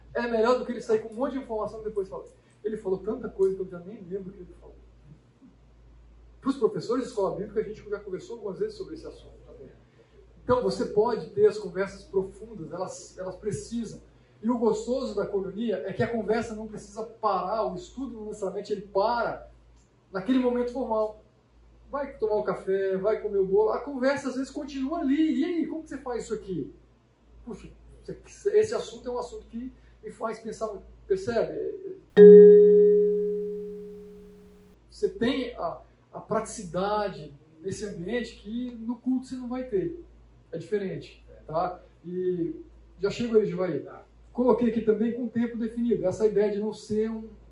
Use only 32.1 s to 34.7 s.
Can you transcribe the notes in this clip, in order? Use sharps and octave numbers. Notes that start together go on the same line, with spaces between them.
F#3 G#4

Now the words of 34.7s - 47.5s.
Você tem a, a praticidade nesse ambiente que no culto você não vai ter. É diferente, tá? E já chego aí, Joaí. Coloquei aqui também com tempo definido, essa ideia de não ser um,